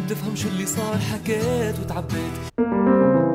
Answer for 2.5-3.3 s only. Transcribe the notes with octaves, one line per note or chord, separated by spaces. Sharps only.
A#3
G3
C4
C#3
E3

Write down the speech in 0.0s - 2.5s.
بتفهم شو اللي صار. حكيت وتعبيت